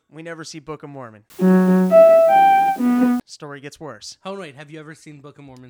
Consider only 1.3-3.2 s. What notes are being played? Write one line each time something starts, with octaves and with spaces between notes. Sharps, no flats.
F#3
E5
G5
B3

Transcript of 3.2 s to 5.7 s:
Story gets worse. oh wait, have you ever seen Book of Mormon?